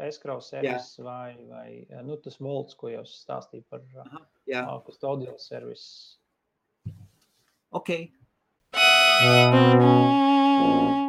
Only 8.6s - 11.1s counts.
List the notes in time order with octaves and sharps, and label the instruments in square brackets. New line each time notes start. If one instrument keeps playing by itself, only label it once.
[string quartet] E5 F#5 D#6
[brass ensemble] B2
[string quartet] C4
C#4
[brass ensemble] A#1 B2 F3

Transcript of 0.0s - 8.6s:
escrow service jā. vai, vai nu, tas volts, ko jau stāstīju par Aha, uh, custodial service. Ok.